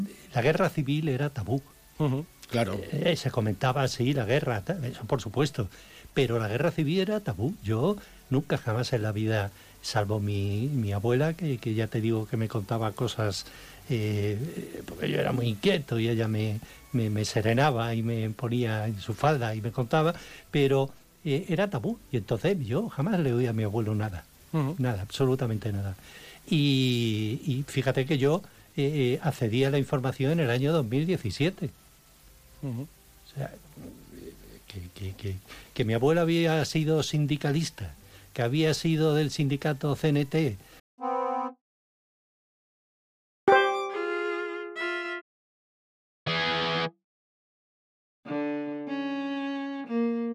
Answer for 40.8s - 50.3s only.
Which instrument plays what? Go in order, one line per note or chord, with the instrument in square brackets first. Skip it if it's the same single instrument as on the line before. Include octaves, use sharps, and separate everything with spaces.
[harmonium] B3 C4
[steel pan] G4 C5 [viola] D6
[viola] F4 G#4
F4 E5
[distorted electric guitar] E3 G#4
[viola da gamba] D3
C#4
A#3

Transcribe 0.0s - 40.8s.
la guerra civil era tabú. claro. Eh, se comentaba así la guerra, eso por supuesto, pero la guerra civil era tabú. Yo nunca jamás en la vida, salvo mi, mi abuela, que, que ya te digo que me contaba cosas eh, porque yo era muy inquieto y ella me, me, serenaba y me ponía en su falda y me contaba, pero eh, era tabú. Y entonces yo jamás le oí a mi abuelo nada, nada, absolutamente nada. Y, fíjate que yo eh, accedí a la información en el año 2017. O sea, que, que, que mi abuelo había sido sindicalista, que había sido del sindicato CNT,